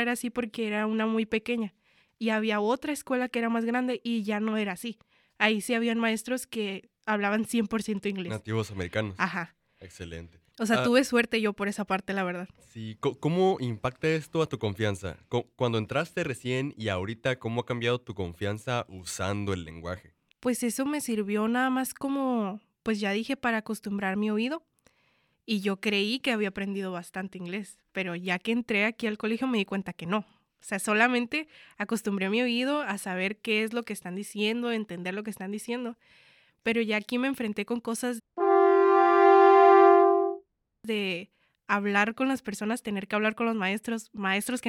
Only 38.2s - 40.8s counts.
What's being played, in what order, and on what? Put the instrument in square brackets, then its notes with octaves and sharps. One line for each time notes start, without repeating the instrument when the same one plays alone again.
[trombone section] F4 G4